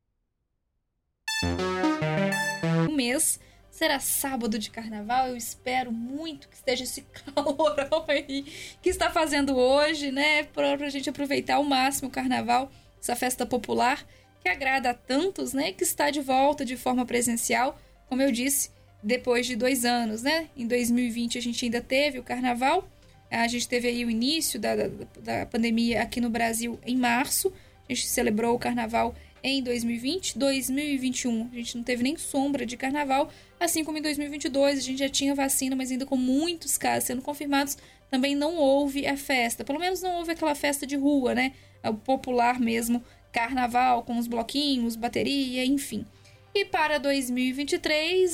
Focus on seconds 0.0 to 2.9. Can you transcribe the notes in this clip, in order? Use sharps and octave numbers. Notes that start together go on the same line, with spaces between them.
A5
F2
F#3
D#4
D#3
G3
A5
E3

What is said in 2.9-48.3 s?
um mês, será sábado de carnaval. Eu espero muito que esteja esse calorão aí que está fazendo hoje, né? Pra, pra gente aproveitar ao máximo o carnaval, essa festa popular que agrada a tantos, né? Que está de volta de forma presencial, como eu disse, depois de dois anos, né? Em 2020 a gente ainda teve o carnaval a gente teve aí o início da, da, da pandemia aqui no Brasil em março. A gente celebrou o carnaval em 2020. 2021 a gente não teve nem sombra de carnaval, assim como em 2022 a gente já tinha vacina, mas ainda com muitos casos sendo confirmados, também não houve a festa. Pelo menos não houve aquela festa de rua, né? O popular mesmo carnaval com os bloquinhos, bateria, enfim. E para 2023